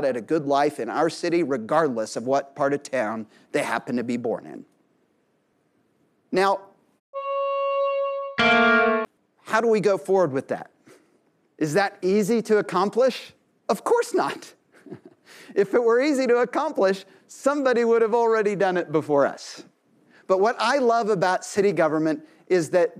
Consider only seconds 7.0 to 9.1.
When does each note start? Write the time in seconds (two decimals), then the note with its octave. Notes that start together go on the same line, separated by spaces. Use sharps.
7.15 C#5
8.39 A3 A#3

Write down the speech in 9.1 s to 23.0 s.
how do we go forward with that? Is that easy to accomplish? Of course not. If it were easy to accomplish, somebody would have already done it before us. But what I love about city government is that